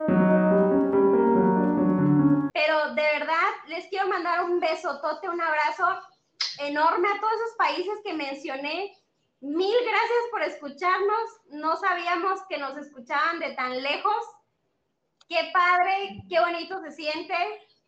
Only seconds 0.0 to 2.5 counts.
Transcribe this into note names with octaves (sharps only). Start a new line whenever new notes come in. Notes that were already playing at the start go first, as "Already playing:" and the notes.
Already playing: D#4
F#3
D#4
G3
C#4
G3
A#3
F#3
D4
F#3
D3
C#4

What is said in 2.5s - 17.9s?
Pero de verdad, les quiero mandar un besotote, un abrazo enorme a todos esos países que mencioné. Mil gracias por escucharnos. No sabíamos que nos escuchaban de tan lejos. Qué padre, qué bonito se siente.